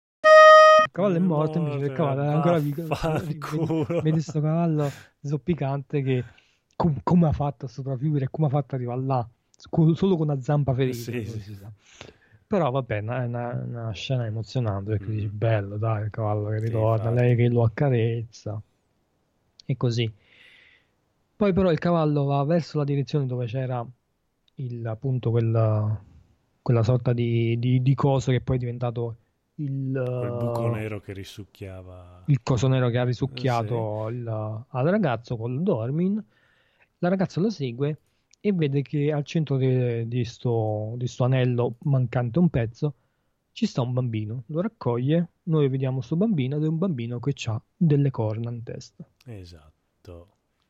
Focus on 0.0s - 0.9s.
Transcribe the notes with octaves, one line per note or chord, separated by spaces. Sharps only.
D#5